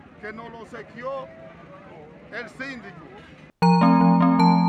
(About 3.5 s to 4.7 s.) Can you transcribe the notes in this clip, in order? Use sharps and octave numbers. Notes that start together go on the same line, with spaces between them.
F3 A#5
A3 C4
F3
A3 C4
F3 A5